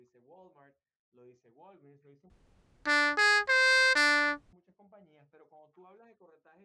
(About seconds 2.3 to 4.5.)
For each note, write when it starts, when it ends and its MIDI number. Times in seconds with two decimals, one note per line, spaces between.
2.87 3.12 62
3.18 3.39 68
3.49 3.93 72
3.95 4.31 62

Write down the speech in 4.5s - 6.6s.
muchas compañías, pero cuando tú hablas de corretaje